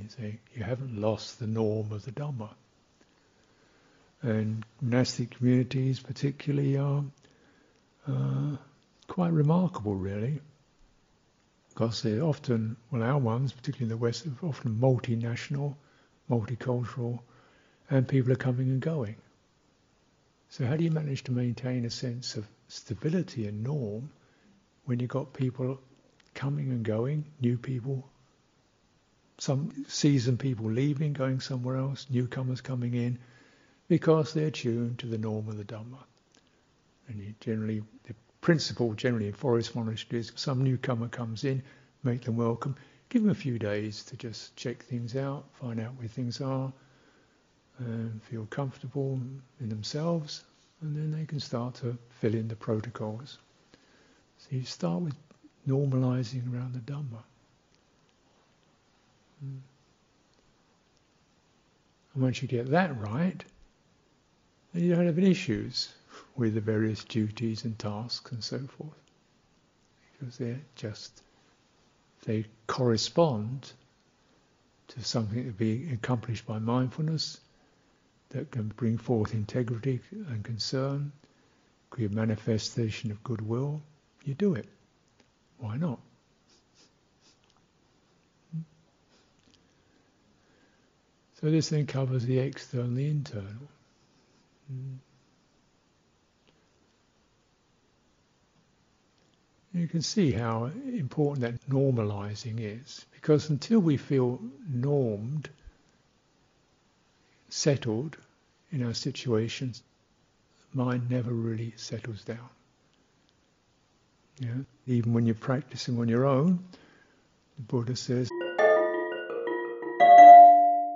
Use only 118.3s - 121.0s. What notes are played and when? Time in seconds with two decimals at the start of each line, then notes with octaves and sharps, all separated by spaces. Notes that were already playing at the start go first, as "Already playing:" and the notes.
Already playing: F4
118.41 C5
118.59 A4 D#5 G5
118.76 F4
118.94 F4
119.12 C5
119.30 A#4
119.47 F4
119.65 A#4
119.82 F4
120.00 G4 D5 F5
120.18 D4 D5 F5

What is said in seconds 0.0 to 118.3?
you say you haven't lost the norm of the Dhamma. And monastic communities particularly are uh, quite remarkable really because they're often, well our ones, particularly in the West, are often multinational, multicultural, and people are coming and going. So how do you manage to maintain a sense of stability and norm when you've got people coming and going, new people, some seasoned people leaving, going somewhere else, newcomers coming in, because they're tuned to the norm of the Dhamma. And you generally, the principle generally in forest monasteries, some newcomer comes in, make them welcome, give them a few days to just check things out, find out where things are, and feel comfortable in themselves, and then they can start to fill in the protocols. So you start with normalizing around the Dhamma. And once you get that right, then you don't have any issues with the various duties and tasks and so forth. Because they're just, they correspond to something to be accomplished by mindfulness, that can bring forth integrity and concern, create manifestation of goodwill, you do it. Why not? So this then covers the external, the internal. Hmm. You can see how important that normalizing is, because until we feel normed, settled in our situations, mind never really settles down. Yeah? Even when you're practicing on your own, the Buddha says